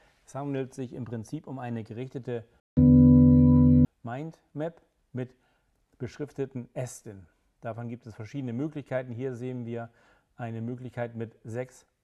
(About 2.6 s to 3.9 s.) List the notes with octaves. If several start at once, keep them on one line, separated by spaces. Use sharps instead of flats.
E2 D3 B3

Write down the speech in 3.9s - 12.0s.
Mindmap mit beschrifteten Ästen. Davon gibt es verschiedene Möglichkeiten. Hier sehen wir eine Möglichkeit mit sechs